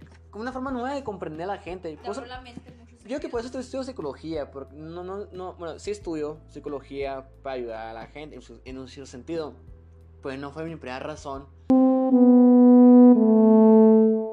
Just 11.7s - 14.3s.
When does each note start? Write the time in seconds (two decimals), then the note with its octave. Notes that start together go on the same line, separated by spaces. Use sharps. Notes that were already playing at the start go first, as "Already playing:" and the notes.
Already playing: C4
12.13 B3
13.16 A3